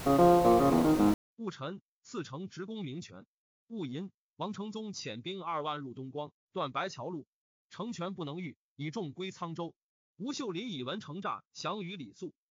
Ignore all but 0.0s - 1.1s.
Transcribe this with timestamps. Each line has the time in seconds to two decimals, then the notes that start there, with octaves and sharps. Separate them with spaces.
0.06 C#3
0.18 F3
0.44 A#2
0.60 C#3
0.71 E2
0.84 D#3
0.98 G#2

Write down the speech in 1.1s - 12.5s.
戊辰，赐城职工名权。戊寅。王承宗遣兵二万入东光，断白桥路，成权不能御，以众归沧州。吴秀林以文成诈降于李肃，